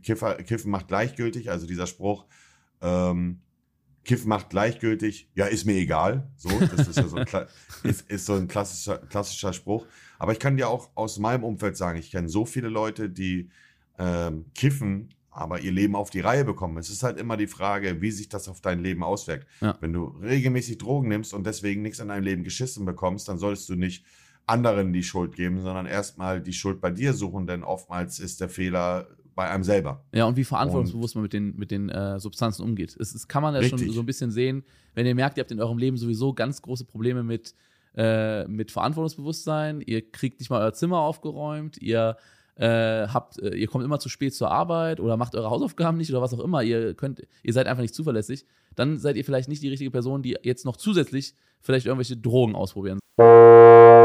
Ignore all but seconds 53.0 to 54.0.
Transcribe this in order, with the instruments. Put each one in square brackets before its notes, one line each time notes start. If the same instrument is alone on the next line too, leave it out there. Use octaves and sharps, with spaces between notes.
[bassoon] A#2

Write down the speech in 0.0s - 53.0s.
Kiffer, Kiffen macht gleichgültig, also dieser Spruch, ähm, Kiff macht gleichgültig, ja, ist mir egal. So, das ist ja so ein, ist, ist so ein klassischer, klassischer Spruch. Aber ich kann dir auch aus meinem Umfeld sagen, ich kenne so viele Leute, die ähm, kiffen, aber ihr Leben auf die Reihe bekommen. Es ist halt immer die Frage, wie sich das auf dein Leben auswirkt. Ja. Wenn du regelmäßig Drogen nimmst und deswegen nichts in deinem Leben geschissen bekommst, dann solltest du nicht anderen die Schuld geben, sondern erstmal die Schuld bei dir suchen, denn oftmals ist der Fehler bei einem selber. Ja, und wie verantwortungsbewusst und man mit den, mit den äh, Substanzen umgeht. Es, es kann man ja richtig. schon so ein bisschen sehen, wenn ihr merkt, ihr habt in eurem Leben sowieso ganz große Probleme mit, äh, mit Verantwortungsbewusstsein, ihr kriegt nicht mal euer Zimmer aufgeräumt, ihr äh, habt, äh, ihr kommt immer zu spät zur Arbeit oder macht eure Hausaufgaben nicht oder was auch immer, ihr könnt, ihr seid einfach nicht zuverlässig, dann seid ihr vielleicht nicht die richtige Person, die jetzt noch zusätzlich vielleicht irgendwelche Drogen ausprobieren